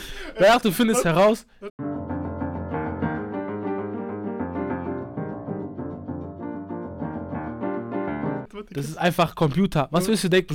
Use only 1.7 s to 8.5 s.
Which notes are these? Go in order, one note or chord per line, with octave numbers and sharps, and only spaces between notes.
G2 D3
F1
F2 D3
F1
F2 D3
F1
D#2 D#3 A#3
F1
D#2 D#3 A#3
G#2
G3 D4 G4
G#2
G3 D4 G4
G#2
G3 A#3
G#2
G3 A#3
F2
C3 G3 D4 F4
F2
C3 G3 D4 F4
A#1
G#2 D#3 G3
A#1
G#2 D#3 G3
G1
F2 D3 F3
G1
F2 D3 F3
G2
F3 A#3 D4
G2
F3 A#3 D4
F1
D#2 D#3 A#3
F1
D#2 D#3 A#3
A#2
G3 D4 F4
A#2
G3 D4 F4
D2
C3 D#3 G#3 D4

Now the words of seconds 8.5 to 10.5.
das ist einfach Computer. Was willst du denken?